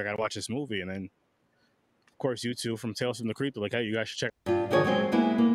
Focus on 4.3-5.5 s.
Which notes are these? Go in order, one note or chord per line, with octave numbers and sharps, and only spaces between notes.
G2 F4
D3 D#3 F3 G#4 A#4 C#5
F#3 G#3 C4 C5
G#3 A#3 B3 E4
A#3